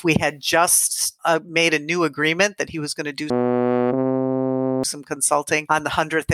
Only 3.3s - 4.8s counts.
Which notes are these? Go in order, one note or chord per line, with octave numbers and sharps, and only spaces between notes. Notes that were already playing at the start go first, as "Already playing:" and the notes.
Already playing: B2
C3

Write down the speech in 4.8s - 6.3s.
some consulting on the 100th mm-hmm.